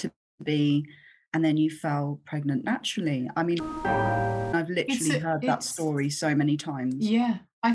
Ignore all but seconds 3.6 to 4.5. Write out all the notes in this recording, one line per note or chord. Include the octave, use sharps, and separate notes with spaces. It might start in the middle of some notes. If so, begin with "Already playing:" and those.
Already playing: A#3 D#4
A2 G3 A#3 G4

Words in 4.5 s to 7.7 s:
i've literally a, heard that story so many times. Yeah i